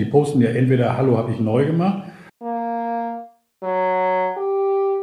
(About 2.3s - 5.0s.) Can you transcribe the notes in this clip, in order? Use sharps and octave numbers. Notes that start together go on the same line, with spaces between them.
A#3
F#3
G4